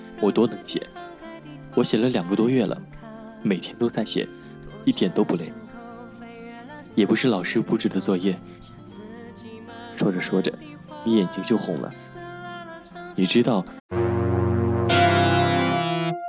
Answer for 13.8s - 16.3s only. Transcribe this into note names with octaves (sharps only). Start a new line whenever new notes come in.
F#2 A#2 F4
G2 C3 E3 F5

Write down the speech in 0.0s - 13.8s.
我多能写，我写了两个多月了，每天都在写，一点都不累。也不是老师布置的作业。”说着说着，你眼睛就红了。你知道